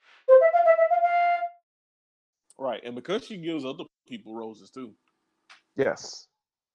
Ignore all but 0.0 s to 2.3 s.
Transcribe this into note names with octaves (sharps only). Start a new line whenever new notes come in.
C5
E5
F5
E5
E5
F5
F5